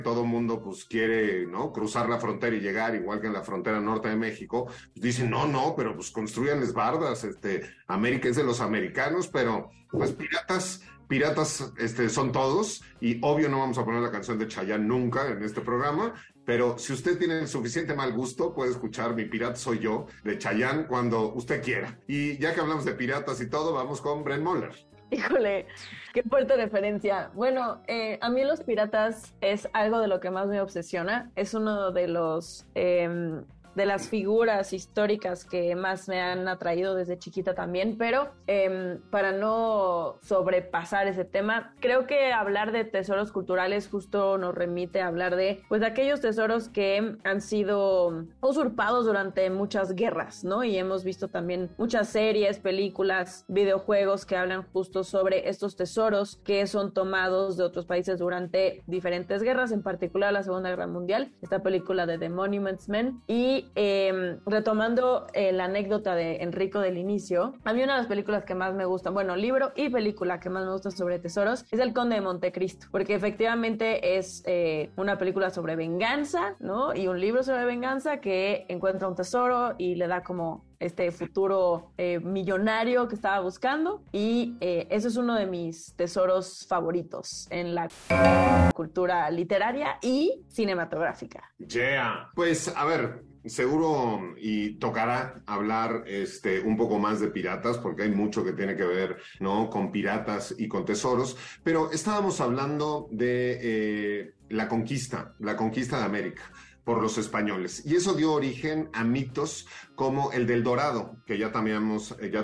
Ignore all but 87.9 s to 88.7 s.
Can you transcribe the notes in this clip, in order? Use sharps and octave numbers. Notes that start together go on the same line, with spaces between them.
F#2 C5 E5 D7
C#5 F#5 G#5
F2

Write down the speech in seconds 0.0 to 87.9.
todo mundo pues quiere, ¿no? Cruzar la frontera y llegar, igual que en la frontera norte de México, pues dicen, no, no, pero pues construyanles bardas, este, América es de los americanos, pero Pues piratas, piratas este, son todos y obvio no vamos a poner la canción de Chayanne nunca en este programa, pero si usted tiene suficiente mal gusto, puede escuchar Mi Pirata Soy Yo de Chayanne cuando usted quiera. Y ya que hablamos de piratas y todo, vamos con Brent Moller. Híjole, qué fuerte referencia. Bueno, eh, a mí los piratas es algo de lo que más me obsesiona. Es uno de los em, de las figuras históricas que más me han atraído desde chiquita también, pero em, para no sobrepasar ese tema, creo que hablar de tesoros culturales justo nos remite a hablar de pues aquellos tesoros que han sido usurpados durante muchas guerras, ¿no? Y hemos visto también muchas series, películas, videojuegos que hablan justo sobre estos tesoros que son tomados de otros países durante diferentes guerras, en particular la Segunda Guerra Mundial, esta película de The Monuments Men y Em, retomando eh, la anécdota de Enrico del inicio, a mí una de las películas que más me gustan, bueno, libro y película que más me gusta sobre tesoros es El Conde de Montecristo, porque efectivamente es eh, una película sobre venganza, ¿no? Y un libro sobre venganza que encuentra un tesoro y le da como este futuro eh, millonario que estaba buscando y eso es uno de mis tesoros favoritos en la